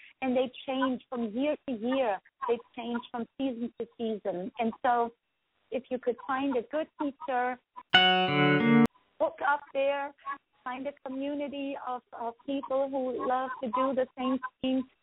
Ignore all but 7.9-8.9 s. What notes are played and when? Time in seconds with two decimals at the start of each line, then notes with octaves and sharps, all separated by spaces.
7.94 F#3 F#5
8.28 D3
8.60 A#3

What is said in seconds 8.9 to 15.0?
book up there, find a community of, of people who love to do the same thing,